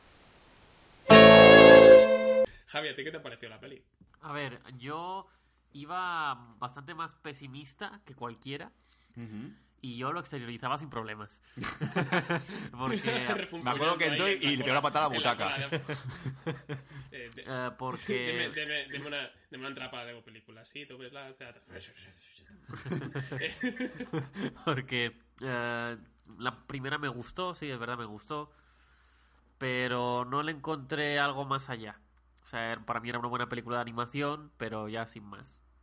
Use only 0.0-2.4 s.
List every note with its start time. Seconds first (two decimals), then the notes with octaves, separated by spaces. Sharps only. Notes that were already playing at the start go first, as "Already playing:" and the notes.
1.10 A1 A3 C5 C#5 A#5